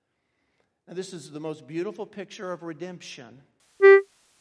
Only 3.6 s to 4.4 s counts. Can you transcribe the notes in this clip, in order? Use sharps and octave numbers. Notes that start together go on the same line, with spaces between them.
G4